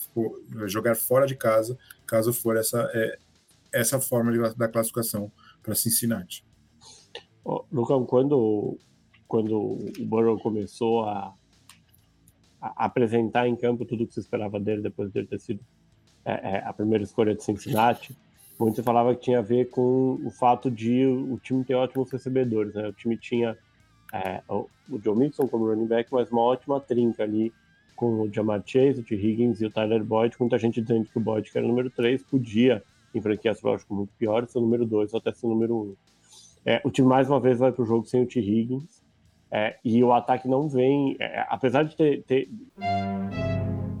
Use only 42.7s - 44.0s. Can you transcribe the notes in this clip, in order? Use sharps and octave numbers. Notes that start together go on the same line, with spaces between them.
G2 G3 F5
G1 F2 C3 F3 G#3 E5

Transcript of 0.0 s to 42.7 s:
for, jogar fora de casa, caso for essa, é, essa forma de, da classificação para Cincinnati. Oh, Lucão, quando, quando o Burrow começou a, a, apresentar em campo tudo o que se esperava dele depois de ter sido é, é, a primeira escolha de Cincinnati, muito falava que tinha a ver com o fato de o time ter ótimos recebedores, né? O time tinha é, o, o Joe Mixon como running back, mas uma ótima trinca ali com o Jamar Chase, o T. Higgins e o Tyler Boyd, muita gente dizendo que o Boyd, que era o número 3, podia, em franquias lógico muito piores, ser o número 2 ou até ser o número 1. É, o time mais uma vez vai para o jogo sem o T. Higgins, é, e o ataque não vem, é, apesar de, ter, ter,